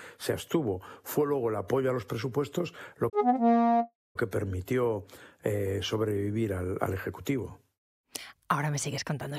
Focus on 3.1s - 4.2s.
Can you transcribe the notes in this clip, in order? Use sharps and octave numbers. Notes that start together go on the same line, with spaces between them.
G#4
B3
C4
A#3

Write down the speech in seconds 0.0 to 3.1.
se abstuvo. Fue luego el apoyo a los presupuestos lo